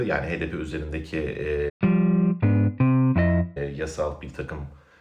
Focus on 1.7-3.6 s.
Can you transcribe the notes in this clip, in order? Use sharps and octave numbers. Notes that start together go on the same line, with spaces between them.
F3 G3
G#2 B3 D4
C3
F2 E4 F#4 D#5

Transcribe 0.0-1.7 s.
Yani HDP üzerindeki e,